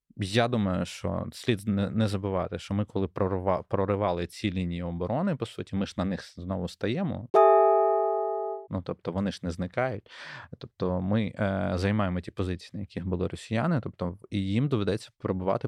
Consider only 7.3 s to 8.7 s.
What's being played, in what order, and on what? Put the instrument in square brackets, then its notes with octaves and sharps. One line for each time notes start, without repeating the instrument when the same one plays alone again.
[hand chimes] G4 A4 E5 G#5 D#6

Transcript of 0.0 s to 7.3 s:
я думаю, що слід не забувати, що ми, коли проривали ці лінії оборони, по суті, ми ж на них знову стаємо.